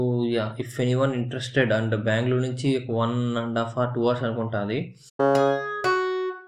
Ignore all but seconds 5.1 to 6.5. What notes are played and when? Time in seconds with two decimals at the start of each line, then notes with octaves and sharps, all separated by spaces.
5.19 C#3
5.35 G#4
5.84 F#4